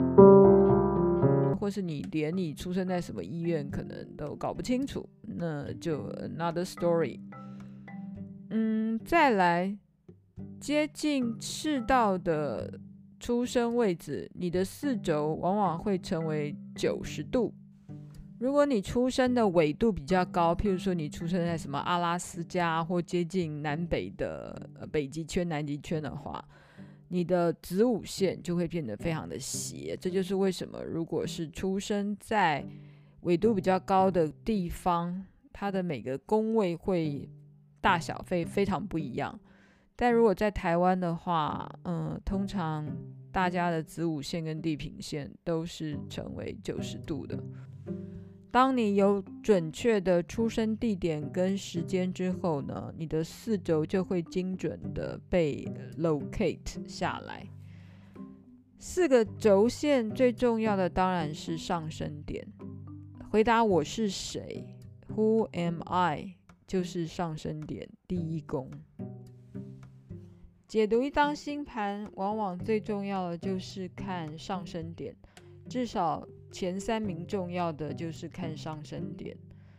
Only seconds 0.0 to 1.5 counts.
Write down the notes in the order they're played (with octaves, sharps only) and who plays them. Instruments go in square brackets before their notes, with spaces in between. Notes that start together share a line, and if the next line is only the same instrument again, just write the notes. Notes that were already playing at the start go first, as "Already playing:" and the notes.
Already playing: [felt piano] F2 C3
[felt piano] C#3 [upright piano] G3
[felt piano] C#2
C#2
F3
C#3